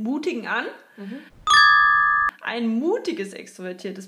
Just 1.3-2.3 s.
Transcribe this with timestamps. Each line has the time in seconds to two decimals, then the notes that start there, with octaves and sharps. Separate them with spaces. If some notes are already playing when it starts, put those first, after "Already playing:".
1.47 D#6
1.50 D6
1.54 A6
1.57 G#6